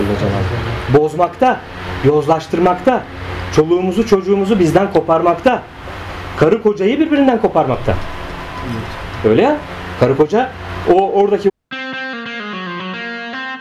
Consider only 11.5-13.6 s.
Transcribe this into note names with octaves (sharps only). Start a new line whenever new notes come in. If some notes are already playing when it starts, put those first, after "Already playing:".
C4
C4
A#3
A#3
G#3
F#3
F3
F#3
A#3
C4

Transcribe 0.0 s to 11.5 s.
Celaluhu. Bozmakta, yozlaştırmakta, çoluğumuzu çocuğumuzu bizden koparmakta, karı kocayı birbirinden koparmakta. Öyle ya. Karı koca o oradaki